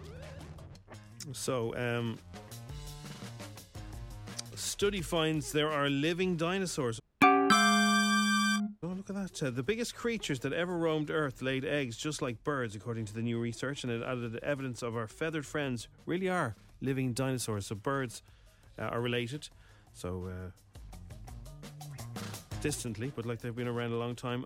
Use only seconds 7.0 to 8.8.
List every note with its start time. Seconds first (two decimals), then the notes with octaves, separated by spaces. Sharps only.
7.22 C#4 G4 F#5 D6 D7
7.50 G#3 F5 D6 E6 G6